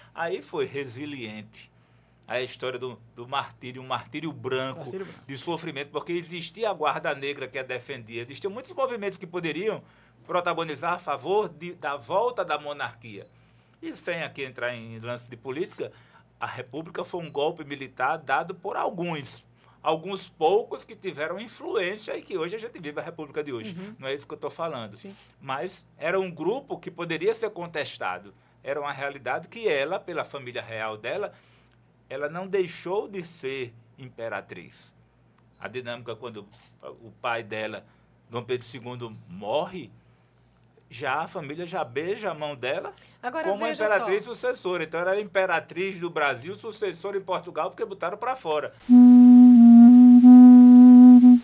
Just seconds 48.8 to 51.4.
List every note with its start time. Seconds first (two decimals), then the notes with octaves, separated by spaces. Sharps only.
48.89 B3
49.56 A#3
49.88 B3
50.22 B3
51.21 B3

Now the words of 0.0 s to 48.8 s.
Aí foi resiliente. A história do, do martírio, um martírio branco, martírio branco, de sofrimento, porque existia a Guarda Negra que a defendia. Existiam muitos movimentos que poderiam protagonizar a favor de, da volta da monarquia. E sem aqui entrar em lance de política, a República foi um golpe militar dado por alguns, alguns poucos que tiveram influência e que hoje a gente vive a República de hoje. Uhum. Não é isso que eu estou falando. Sim. Mas era um grupo que poderia ser contestado. Era uma realidade que ela, pela família real dela, ela não deixou de ser imperatriz. A dinâmica quando o pai dela, Dom Pedro II, morre, já a família já beija a mão dela Agora, como imperatriz só. sucessora. Então ela era imperatriz do Brasil, sucessora em Portugal, porque botaram para fora.